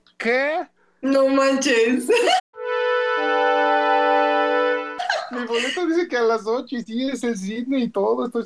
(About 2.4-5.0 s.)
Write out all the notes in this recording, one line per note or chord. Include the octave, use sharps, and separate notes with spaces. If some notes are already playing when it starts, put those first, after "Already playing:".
A4 B4
D4 G5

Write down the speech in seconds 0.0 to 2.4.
¿qué? No manches.